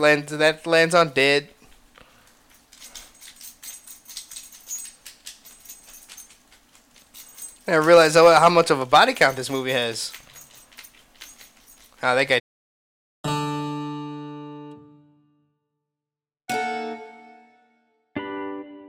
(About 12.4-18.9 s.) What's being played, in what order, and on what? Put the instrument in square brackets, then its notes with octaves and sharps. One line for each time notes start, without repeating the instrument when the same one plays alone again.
[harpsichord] D3 D4
[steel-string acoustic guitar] A#3 D#4 A4 [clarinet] F#5
[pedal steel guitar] D4 G4 B4 B5